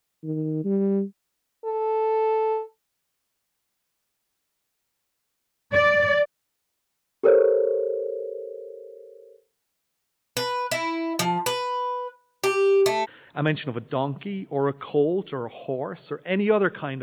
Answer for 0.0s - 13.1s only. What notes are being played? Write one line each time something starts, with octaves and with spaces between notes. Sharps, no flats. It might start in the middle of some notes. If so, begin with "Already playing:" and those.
D#3
G3
A4
D5
G4 A4 A#4 C5 C#5
B4
E4
F3
B4
G4
A3